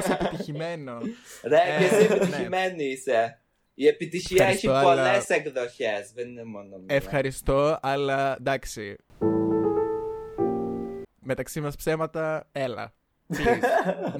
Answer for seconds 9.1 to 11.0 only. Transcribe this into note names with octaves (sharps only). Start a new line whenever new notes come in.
A2 E3 G3 A4
A4
G#4
A4
A#2 F3 A#3 C#4 G4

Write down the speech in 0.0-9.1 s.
σε επιτυχημένο. Ρε, και εσύ Ε, επιτυχημένη είσαι. Η επιτυχία έχει Ευχαριστώ, αλλά- πολλές εκδοχές. Δεν είναι μόνο μία. Ευχαριστώ, αλλά εντάξει.